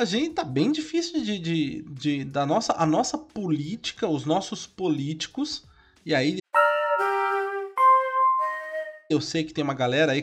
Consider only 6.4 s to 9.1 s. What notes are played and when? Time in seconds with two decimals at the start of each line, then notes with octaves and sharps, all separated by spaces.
6.55 D5 A#5 E6 F6
6.98 G4
7.78 C5 C6
8.40 D#5